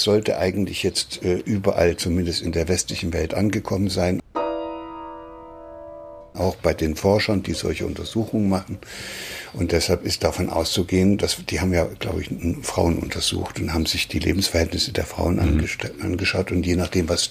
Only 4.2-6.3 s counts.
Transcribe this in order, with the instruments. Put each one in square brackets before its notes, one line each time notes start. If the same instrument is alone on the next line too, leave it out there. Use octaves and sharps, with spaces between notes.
[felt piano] E4 B4 D5 F5 A#5 D#6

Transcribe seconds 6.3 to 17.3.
auch bei den Forschern, die solche Untersuchungen machen. Und deshalb ist davon auszugehen, dass die haben ja, glaube ich, Frauen untersucht und haben sich die Lebensverhältnisse der Frauen mhm. Angeschaut. Und je nachdem, was